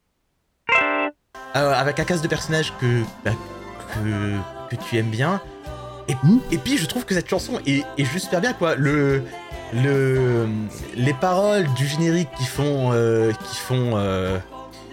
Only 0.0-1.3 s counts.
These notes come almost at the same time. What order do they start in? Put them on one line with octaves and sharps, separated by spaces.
A#4 C5 E5 G4 D4